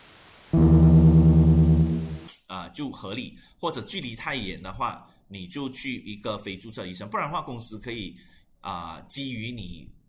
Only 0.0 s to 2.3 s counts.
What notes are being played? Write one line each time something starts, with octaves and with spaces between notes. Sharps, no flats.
D#2 E3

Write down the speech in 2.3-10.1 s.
啊就合理，或者距离太远的话，你就去一个非注册医生。不然的话，公司可以啊基于你。